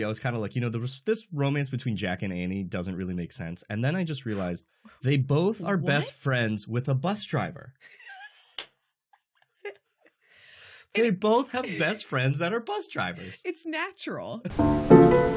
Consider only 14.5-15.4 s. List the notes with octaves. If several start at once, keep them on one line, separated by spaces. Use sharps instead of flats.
D2
C#3 F3 A4
B4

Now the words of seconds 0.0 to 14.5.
I was kind of like, you know, there was this romance between Jack and Annie doesn't really make sense. And then I just realized they both are best friends with a bus driver. they both have best friends that are bus drivers. it's natural